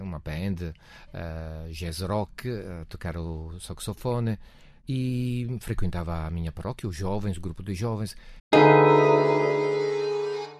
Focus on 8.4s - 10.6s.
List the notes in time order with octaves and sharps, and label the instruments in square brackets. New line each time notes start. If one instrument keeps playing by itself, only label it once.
[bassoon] D2 [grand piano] D3 F5 [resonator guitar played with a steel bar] D#4 [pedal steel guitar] G#4 B4 E5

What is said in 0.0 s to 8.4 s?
uma band jazz rock, tocar o saxofone e frequentava a minha paróquia, os jovens, o grupo de jovens